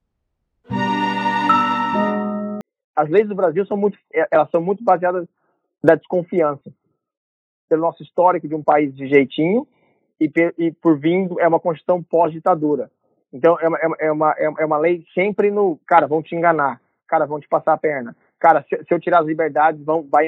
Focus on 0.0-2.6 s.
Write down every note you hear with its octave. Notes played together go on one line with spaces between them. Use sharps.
B2 G3 B3 D4 A#5
E6
G#3 F#4 D#5